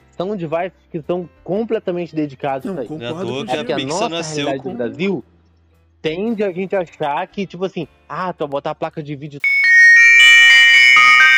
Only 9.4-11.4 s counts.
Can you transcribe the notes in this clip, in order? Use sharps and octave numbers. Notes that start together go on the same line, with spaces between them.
C#7
A#6
D7
F#7
C7
C#7
D#6
G6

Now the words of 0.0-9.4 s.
são devices que são completamente dedicados Não, a isso. É concordo com que a É a nossa nasceu realidade com... do Brasil tende a gente achar que, tipo assim, ah, tu vai botar a placa de vídeo